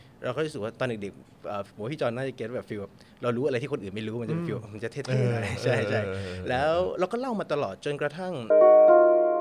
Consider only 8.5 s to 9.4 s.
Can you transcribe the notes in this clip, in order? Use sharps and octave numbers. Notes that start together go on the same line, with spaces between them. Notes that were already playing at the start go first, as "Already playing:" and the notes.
Already playing: G#3 D#4 A#4
F#4
F4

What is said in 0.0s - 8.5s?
เราก็รู้สึกว่าตอนเด็กๆเอ่อผมว่าพี่จอนน่าจะเก็ตแบบฟีลแบบเรารู้อะไรที่คนอื่นไม่รู้มันจะเป็นฟีลมันจะเท่ๆหน่อยใช่ใช่เออเออเออแล้วเราก็เล่ามาตลอดจนกระทั่ง